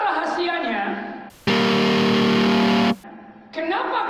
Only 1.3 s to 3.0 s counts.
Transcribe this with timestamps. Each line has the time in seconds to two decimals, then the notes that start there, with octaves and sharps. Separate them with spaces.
1.48 G3 A#3